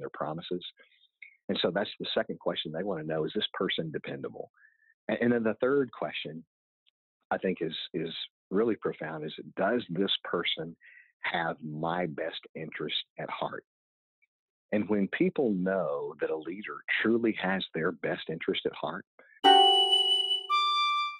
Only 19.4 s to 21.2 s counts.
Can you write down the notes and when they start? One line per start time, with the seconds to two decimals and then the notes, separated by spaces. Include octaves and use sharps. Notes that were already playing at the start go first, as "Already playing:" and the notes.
19.44 F#4 G4 A4 F#7
20.50 D6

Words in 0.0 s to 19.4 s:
their promises? And so that's the second question they want to know is this person dependable? And, then the third question I think is, is really profound is does this person have my best interest at heart? And when people know that a leader truly has their best interest at heart,